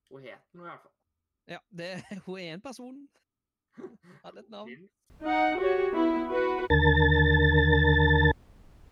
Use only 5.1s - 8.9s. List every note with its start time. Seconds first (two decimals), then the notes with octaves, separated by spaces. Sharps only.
5.22 D#4 F#5
5.59 F#4 G4 C#5
5.94 B3 E4
6.29 F#4 B4
6.70 D#2 D3 A#4 A5 A6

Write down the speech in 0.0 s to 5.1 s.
hun het noe i hvert fall. Ja, det, hun er en person. Hadde et navn.